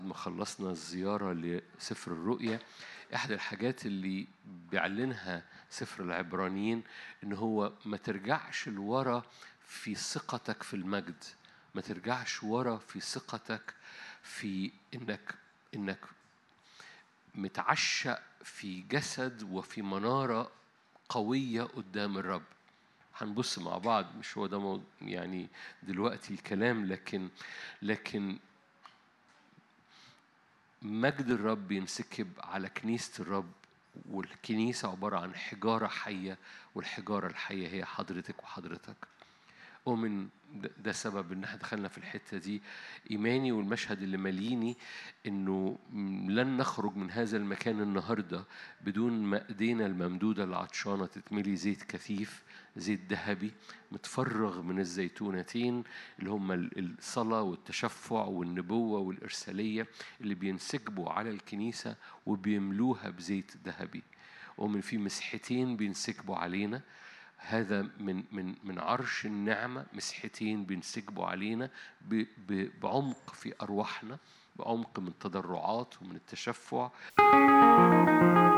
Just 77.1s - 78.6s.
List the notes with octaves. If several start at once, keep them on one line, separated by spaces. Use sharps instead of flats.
G#4
C#4
G#4
A#3
F3
D#4
D#4
F3
G#4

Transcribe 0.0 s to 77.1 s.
ما خلصنا الزيارة لسفر الرؤيا أحد الحاجات اللي بيعلنها سفر العبرانيين إن هو ما ترجعش لورا في ثقتك في المجد ما ترجعش ورا في ثقتك في إنك إنك متعشق في جسد وفي منارة قوية قدام الرب. هنبص مع بعض مش هو ده يعني دلوقتي الكلام لكن لكن مجد الرب ينسكب على كنيسة الرب والكنيسة عبارة عن حجارة حية والحجارة الحية هي حضرتك وحضرتك. أؤمن ده- سبب إن إحنا دخلنا في الحتة دي إيماني والمشهد اللي ماليني إنه لن نخرج من هذا المكان النهاردة بدون ما إيدينا الممدودة العطشانة تتملي زيت كثيف زيت ذهبي متفرغ من الزيتونتين اللي هم ال- الصلاة والتشفع والنبوة والإرسالية اللي بينسكبوا على الكنيسة وبيملوها بزيت ذهبي. ومن في مسحتين بينسكبوا علينا. هذا من من من عرش النعمة مسحتين بينسكبوا علينا بعمق في أرواحنا بعمق من تضرعات ومن التشفع